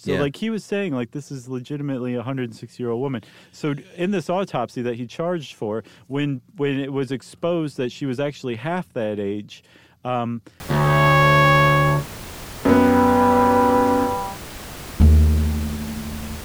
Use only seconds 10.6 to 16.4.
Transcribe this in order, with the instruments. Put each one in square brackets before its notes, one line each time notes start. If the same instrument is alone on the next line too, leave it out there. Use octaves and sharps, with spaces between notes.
[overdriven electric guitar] D2 [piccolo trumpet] C#5
[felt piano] F#2 B3 [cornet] G3 [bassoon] B4
[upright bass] D#2 A3